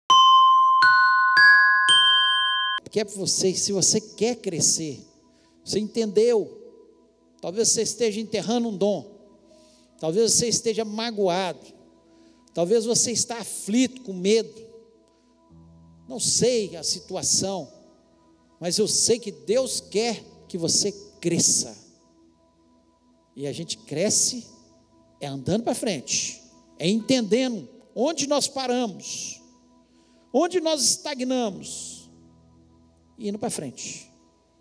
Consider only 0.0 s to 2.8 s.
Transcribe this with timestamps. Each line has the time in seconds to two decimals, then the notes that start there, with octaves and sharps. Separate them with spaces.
0.10 C6
0.82 F#6
1.37 G#6
1.89 G7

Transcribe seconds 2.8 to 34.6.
é você, se você quer crescer, você entendeu. Talvez você esteja enterrando um dom, talvez você esteja magoado, talvez você está aflito, com medo, não sei a situação, mas eu sei que Deus quer que você cresça. E a gente cresce é andando para frente, é entendendo onde nós paramos, onde nós estagnamos, indo para frente.